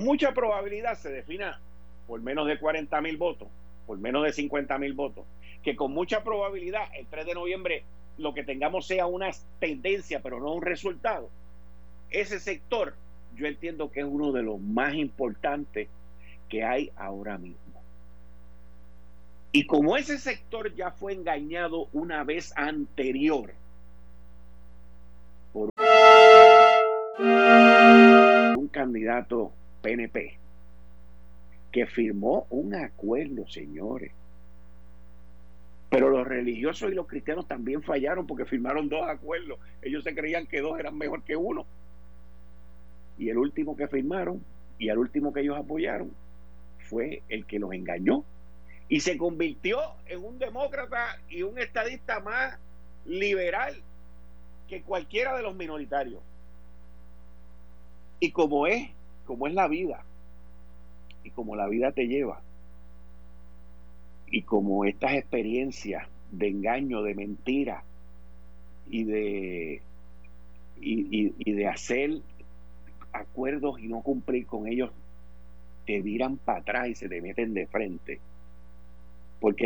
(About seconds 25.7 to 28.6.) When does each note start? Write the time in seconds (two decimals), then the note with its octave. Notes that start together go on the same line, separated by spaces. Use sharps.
25.83 A4 E5 F5
27.21 A#3 G4 D#5 F5